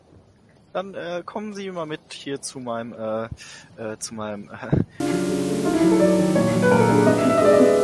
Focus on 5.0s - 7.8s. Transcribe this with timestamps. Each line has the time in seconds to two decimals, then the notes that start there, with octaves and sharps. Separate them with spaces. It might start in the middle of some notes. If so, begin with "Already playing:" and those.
Already playing: C#3 D4 F4
5.11 F#3
5.29 C#3
5.47 A3
5.65 D#4 F4
5.74 E4
5.82 F#3
5.91 A4
6.00 F#3 D5
6.18 D#3
6.35 A#2 C#5
6.53 F#3
6.62 B4
6.70 A#2 A#4
6.80 A4
6.89 D4 G#4
7.06 B3 D#5
7.18 E5
7.24 B3
7.30 E5
7.38 D#5
7.41 G#3 D5
7.53 D#5
7.59 B3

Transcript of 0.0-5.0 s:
Dann äh, kommen Sie mal mit hier zu meinem, äh, äh, zu meinem äh,